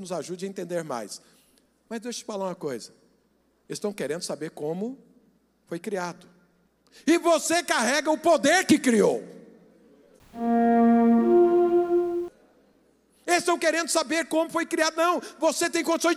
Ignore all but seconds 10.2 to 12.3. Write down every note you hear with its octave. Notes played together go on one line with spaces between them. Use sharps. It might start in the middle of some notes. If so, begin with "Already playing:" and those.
A#3
F4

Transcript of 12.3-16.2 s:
Eles estão querendo saber como foi criado. Não, você tem condições